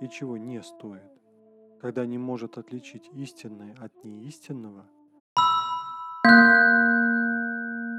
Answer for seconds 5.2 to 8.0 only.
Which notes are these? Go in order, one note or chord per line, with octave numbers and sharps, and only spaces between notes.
B5 E6
A#3 F#6 G6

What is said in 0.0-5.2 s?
и чего не стоит, когда не может отличить истинное от неистинного,